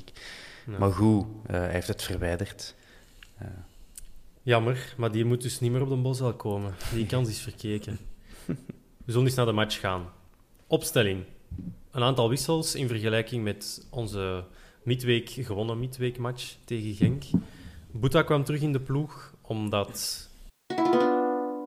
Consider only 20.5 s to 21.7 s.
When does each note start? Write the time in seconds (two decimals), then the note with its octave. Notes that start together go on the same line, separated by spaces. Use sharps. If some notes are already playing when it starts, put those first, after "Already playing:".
20.70 F#4
20.78 E4
20.85 F4
20.93 B3
21.00 D4